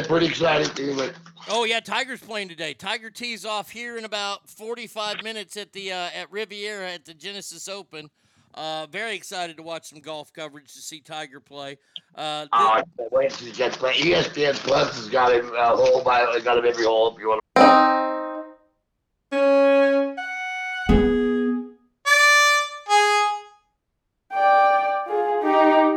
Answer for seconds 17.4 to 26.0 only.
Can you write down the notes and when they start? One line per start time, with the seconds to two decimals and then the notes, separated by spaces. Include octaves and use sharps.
17.56 C4 D#4
19.32 C#4
20.18 F#5
20.89 B3 G#4
22.07 D5
22.89 G#4
24.33 D5 G5
25.07 F4 G#4
25.41 D#4 G4